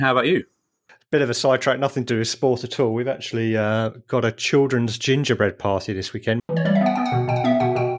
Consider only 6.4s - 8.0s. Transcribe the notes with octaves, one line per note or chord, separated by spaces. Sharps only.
E3
C#5
G3 D5
E5
B3
F#5
B3 G5
F#5
B2
B2 G5
F#5
B3 E5
B2 F#5
B2 G5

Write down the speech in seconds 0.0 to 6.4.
Yeah. How about you? Bit of a sidetrack, nothing to do with sport at all. We've actually uh, got a children's gingerbread party this weekend.